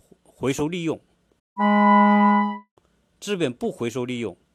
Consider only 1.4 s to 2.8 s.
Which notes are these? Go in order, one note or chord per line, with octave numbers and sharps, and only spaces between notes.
G#3 B5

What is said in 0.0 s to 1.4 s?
回收利用，